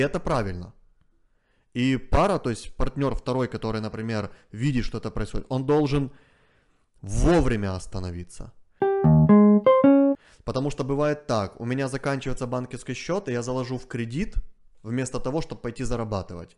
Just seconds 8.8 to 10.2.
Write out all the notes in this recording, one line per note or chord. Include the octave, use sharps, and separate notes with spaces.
G4
D#2
G#3
C5
C#4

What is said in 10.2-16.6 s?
Потому что бывает так, у меня заканчивается банковский счет, и я заложу в кредит– вместо того, чтобы пойти зарабатывать.